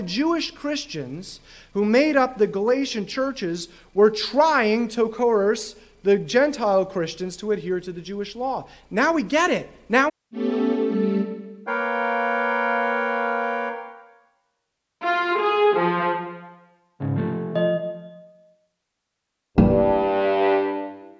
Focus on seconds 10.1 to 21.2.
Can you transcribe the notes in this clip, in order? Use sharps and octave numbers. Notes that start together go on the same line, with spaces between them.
A3 B3 C#4 G4 A4
G3 A3 A4
A#3 A#4 B4 C#5 F5 G5
F4
G#4
F3
C#2 G#2 C#3
F3 A3
F3 D#5
G2 G3 A#3 E4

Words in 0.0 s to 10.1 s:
Jewish Christians who made up the Galatian churches were trying to coerce the Gentile Christians to adhere to the Jewish law. Now we get it. Now